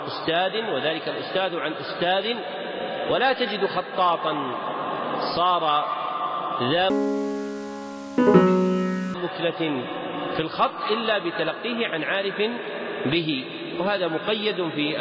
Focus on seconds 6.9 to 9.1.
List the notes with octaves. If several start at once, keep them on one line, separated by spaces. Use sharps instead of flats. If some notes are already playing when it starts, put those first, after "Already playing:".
Already playing: G#3 C#4
B3
G#3
F#3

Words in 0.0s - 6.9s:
أستاذ وذلك الأستاذ عن أستاذ ولا تجد خطاطا. صار ذا